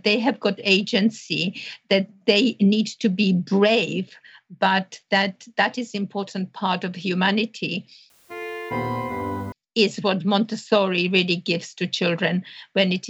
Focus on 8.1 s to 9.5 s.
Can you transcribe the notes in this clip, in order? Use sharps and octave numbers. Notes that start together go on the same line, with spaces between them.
F4 A4
D#2 A#2 B3 C5 B5
G2 B4